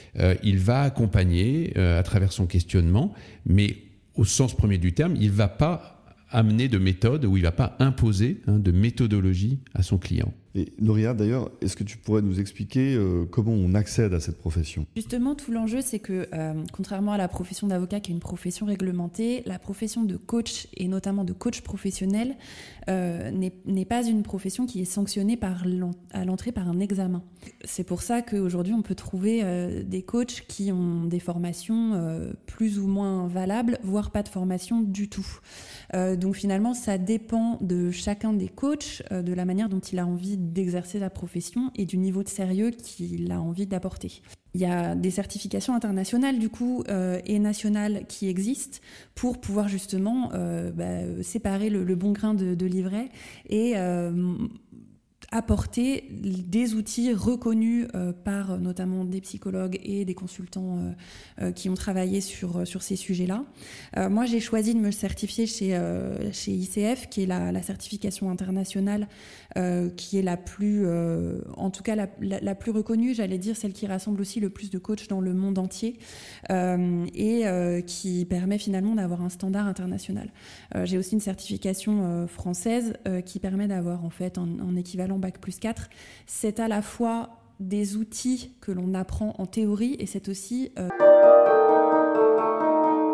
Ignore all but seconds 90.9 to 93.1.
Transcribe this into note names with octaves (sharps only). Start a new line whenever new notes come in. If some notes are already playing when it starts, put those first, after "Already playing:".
Already playing: A#3 F4 G4
D#4 D5
A#3 D#5
A3 G5
D#4
D#4
A3
A3
D#4
D#4